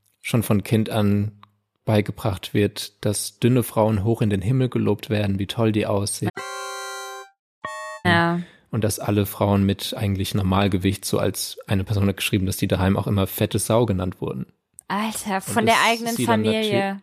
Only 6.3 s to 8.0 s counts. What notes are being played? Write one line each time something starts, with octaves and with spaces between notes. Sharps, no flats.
G4 C5 C#5 G5 F6
D#5 A5 C#6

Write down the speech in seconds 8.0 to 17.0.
Ja. Und dass alle Frauen mit eigentlich Normalgewicht, so als eine Person hat geschrieben, dass die daheim auch immer fette Sau genannt wurden. Alter, von der eigenen Familie.